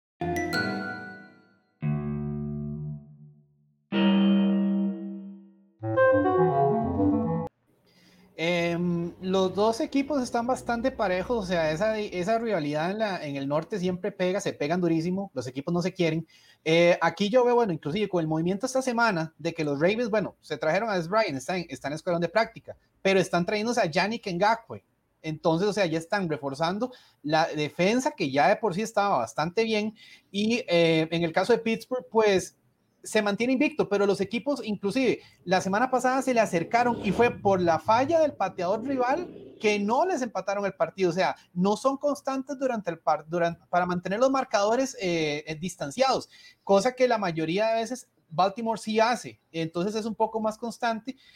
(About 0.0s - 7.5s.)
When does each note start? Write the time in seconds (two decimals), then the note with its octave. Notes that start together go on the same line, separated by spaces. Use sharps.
0.21 F2 E3 D4 F4
0.36 C4 D#4 B6
0.53 A2 C3 E3 G3 A3 B3 F6 F#6
1.82 D2
3.92 G3 E4 A#4 C#5 D#5
5.82 A2
5.97 C5
6.13 G2
6.24 F#4
6.38 E3
6.50 C#3
6.70 A3
6.83 F2
6.97 G2
7.12 A3
7.25 E3